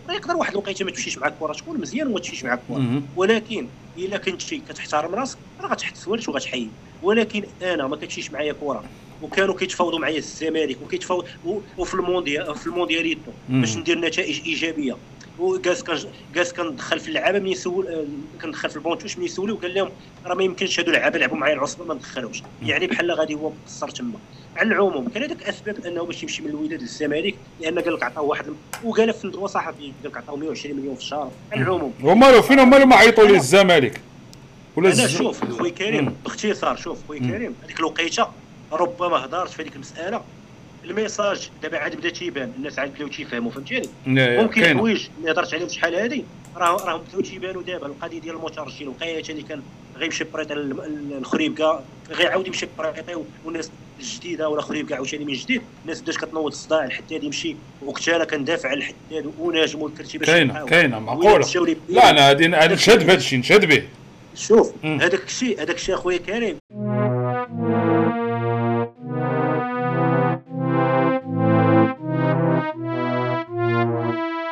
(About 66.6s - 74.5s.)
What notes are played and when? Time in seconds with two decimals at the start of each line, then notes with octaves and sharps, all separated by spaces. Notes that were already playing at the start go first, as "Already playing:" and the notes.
66.72 B2 G#3
67.10 B3
67.47 A2 E3 A#3
68.22 A#2
68.98 C3 D#3 B3
69.73 C3 E3
70.48 C3 E3 C4
71.23 A2 E3 C4
71.98 C3 E3 D#4
72.36 D#4
72.74 B2 E4
73.48 A#2 F4
73.86 E4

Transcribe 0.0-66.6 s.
راه يقدر واحد الوقيته ما تمشيش معك الكره تكون مزيان وما تمشيش معك الكره ولكن إلا كنتي كتحترم راسك راه غتحت ولش وغتحيد. ولكن أنا ما كتمشيش معايا كره وكانوا كيتفاوضوا معايا الزمالك وكيتفاوض وفي المونديال في الموندياليتو باش ندير نتائج إيجابية. وجالس كان جالس كندخل في اللعابة من يسول آه، كندخل في البونتوش من يسولي وقال لهم راه ما يمكنش هادو اللعابه يلعبوا معايا العصبه ما ندخلهمش يعني بحال غادي هو مقصر تما. على العموم كان هذاك اسباب أنه باش يمشي من الوداد للزمالك لأن قال لك عطاو واحد وقال في ندوه صحفي قال لك عطاو 120 مليون في الشهر. على العموم. ومالو فين هما ما عيطوا ليه الزمالك؟ ولا أنا شوف خويا كريم. باختصار شوف خويا كريم هذيك الوقيتة ربما هضرت في هذيك المسألة. ال message دابا عاد بدا تيبان الناس عاد بداو تيفهموا فهمتيني ممكن كاينة. حوايج اللي هضرت عليهم شحال هادي راه راهم بداو تيبانوا دابا. القضية ديال المترجي الوقيته اللي كان غيمشي prêté الخريبكا غيعاود يمشي prêté والناس الجديدة ولا خريبكا عاوتاني من جديد. الناس بدات كتنوض الصداع الحداد يمشي وقتها أنا كندافع على الحداد وناجم والكرتي باش كاينة. كاينة معقولة. لا أنا هادي نشهد بهذا الشيء نشهد به. شوف. هذاك الشيء هذاك الشيء أخويا كريم